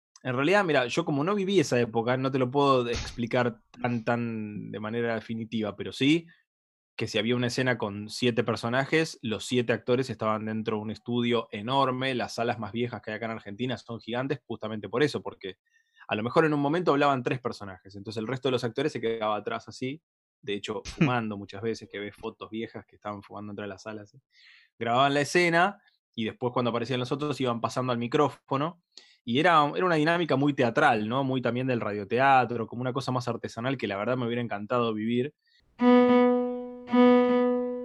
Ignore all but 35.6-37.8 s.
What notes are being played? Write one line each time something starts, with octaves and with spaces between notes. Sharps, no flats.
B3
B3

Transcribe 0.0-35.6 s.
en realidad, mira, yo como no viví esa época, no te lo puedo explicar tan, tan de manera definitiva, pero sí que si había una escena con siete personajes, los siete actores estaban dentro de un estudio enorme, las salas más viejas que hay acá en Argentina son gigantes justamente por eso, porque a lo mejor en un momento hablaban tres personajes, entonces el resto de los actores se quedaba atrás así, de hecho, fumando muchas veces, que ves fotos viejas que estaban fumando entre las salas. Grababan la escena y después cuando aparecían los otros iban pasando al micrófono. Y era, era una dinámica muy teatral, ¿no? Muy también del radioteatro, como una cosa más artesanal que la verdad me hubiera encantado vivir.